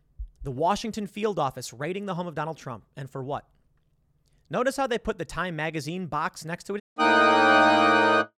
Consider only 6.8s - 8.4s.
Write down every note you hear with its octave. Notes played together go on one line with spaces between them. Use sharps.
A2 A#3 D#4 G5 D#6 F#6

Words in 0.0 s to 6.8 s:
The Washington field office raiding the home of Donald Trump. And for what? Notice how they put the Time magazine box next to it.